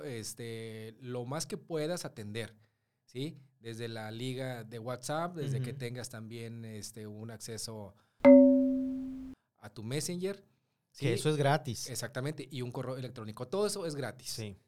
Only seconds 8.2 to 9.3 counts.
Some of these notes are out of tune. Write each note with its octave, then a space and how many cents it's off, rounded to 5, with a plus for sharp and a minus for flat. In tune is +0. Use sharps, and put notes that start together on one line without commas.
C4 +0 C#5 +30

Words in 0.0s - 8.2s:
este, lo más que puedas atender, ¿sí? Desde la liga de WhatsApp, desde que tengas también este, un acceso